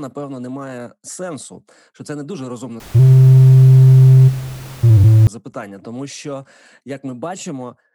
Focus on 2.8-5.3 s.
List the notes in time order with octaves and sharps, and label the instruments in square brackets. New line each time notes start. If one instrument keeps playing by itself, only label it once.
[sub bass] A#2
C3
A#2
A2
G2
A2